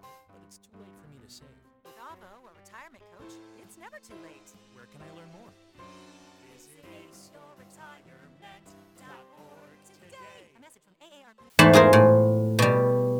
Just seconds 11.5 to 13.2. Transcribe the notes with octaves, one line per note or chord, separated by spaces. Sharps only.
E2 G#2 A3 A5 B5 C6
F4 G#4 A#4 C5
A2
B2 G3